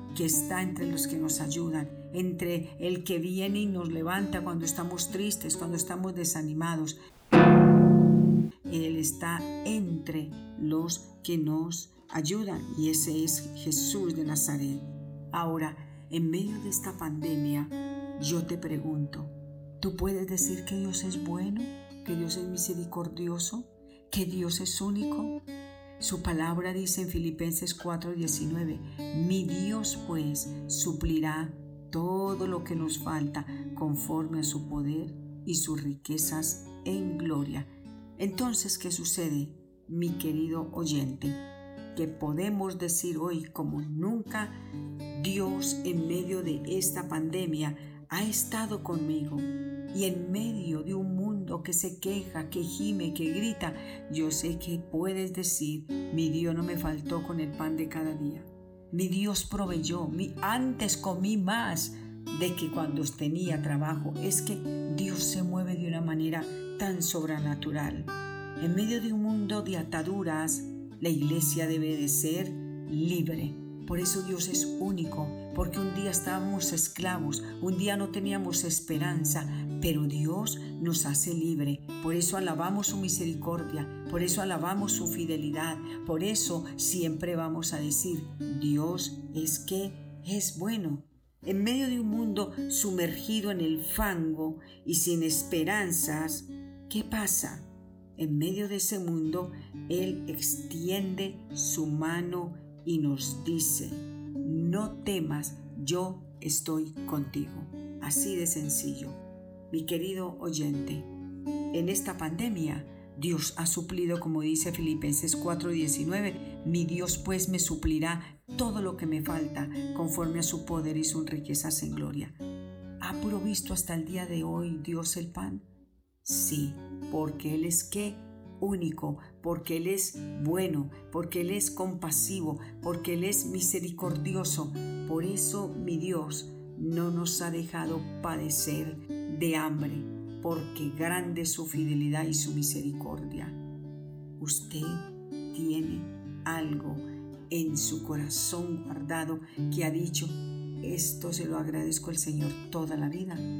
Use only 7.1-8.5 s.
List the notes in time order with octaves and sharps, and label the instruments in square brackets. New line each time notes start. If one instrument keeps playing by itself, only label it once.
[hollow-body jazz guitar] A2 D#3 F#3 B3 D#4 F4